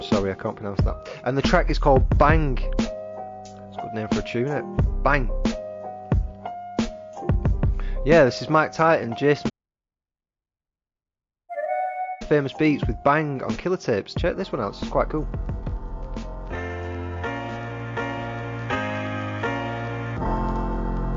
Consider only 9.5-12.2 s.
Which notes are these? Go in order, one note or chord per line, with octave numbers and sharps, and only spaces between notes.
F5
D5
D#5
F#5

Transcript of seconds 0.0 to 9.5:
sorry, I can't pronounce that. And the track is called Bang. It's a good name for a tune, it? Bang. Yeah, this is Mike Titan, Jason